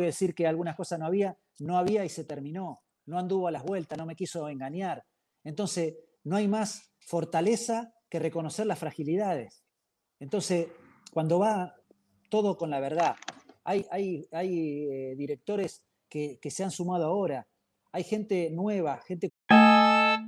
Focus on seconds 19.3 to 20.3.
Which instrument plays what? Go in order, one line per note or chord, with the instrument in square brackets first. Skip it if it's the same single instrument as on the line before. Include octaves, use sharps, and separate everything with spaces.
[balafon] A3 [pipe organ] A4 E6 [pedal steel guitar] D#5 G#5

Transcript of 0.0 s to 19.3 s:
que decir que algunas cosas no había, no había y se terminó. No anduvo a las vueltas, no me quiso engañar. Entonces, no hay más fortaleza que reconocer las fragilidades. Entonces, cuando va todo con la verdad, hay, hay, hay eh, directores que, se han sumado ahora. hay gente nueva, gente